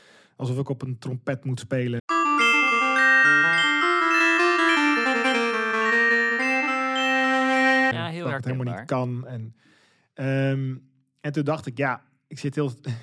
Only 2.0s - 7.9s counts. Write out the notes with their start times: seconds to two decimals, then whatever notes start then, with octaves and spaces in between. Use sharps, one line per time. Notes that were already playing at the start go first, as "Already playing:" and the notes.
2.09 E4 D6
2.25 D4
2.38 A#3 F6 C7 E7 G7
2.53 D4
2.62 C4
2.68 A#3 D6
2.81 C4
2.96 G6 A#6
3.24 D3 F6
3.43 E3
3.53 C7 G7
3.63 D4
3.81 F4 E6
4.01 E4
4.11 A6 E7
4.20 E4
4.38 F4 D6
4.58 E4
4.67 A6 D7 G7
4.77 D4
4.96 A#3 A6
5.05 C4
5.14 A#3
5.24 C4 D7 G7
5.34 A#3
5.53 A3 G6
5.72 A3
5.82 A#6 F7
5.92 A#3
6.10 A#3 A6
6.31 A#3
6.39 C4 C7 E7
6.62 D4
6.68 C4 E6
6.96 A#6 E7 G7
7.24 E6
7.53 A#6 D7